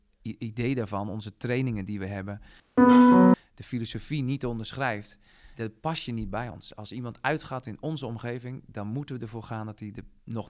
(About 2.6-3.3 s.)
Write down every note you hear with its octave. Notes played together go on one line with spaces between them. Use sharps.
B3
F#3